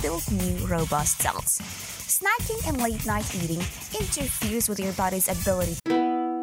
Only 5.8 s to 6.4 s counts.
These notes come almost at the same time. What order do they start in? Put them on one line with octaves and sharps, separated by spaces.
E4 B3 B4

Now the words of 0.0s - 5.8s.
build new, robust cells. Snacking and late night eating interferes with your body's ability